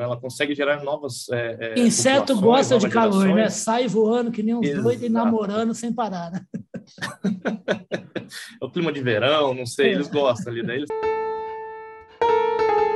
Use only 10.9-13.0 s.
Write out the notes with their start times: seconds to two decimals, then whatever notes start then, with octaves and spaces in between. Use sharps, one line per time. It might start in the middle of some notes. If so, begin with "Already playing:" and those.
Already playing: A4
11.03 A4
12.21 A#4
12.29 A4
12.59 A4
12.69 G#4
12.78 A4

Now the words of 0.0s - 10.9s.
né? Ela consegue gerar novas. É, é Inseto gosta de calor, gerações. né? Sai voando que nem uns doidos e namorando sem parar, né? É o clima de verão, não sei, eles gostam ali, né? Eles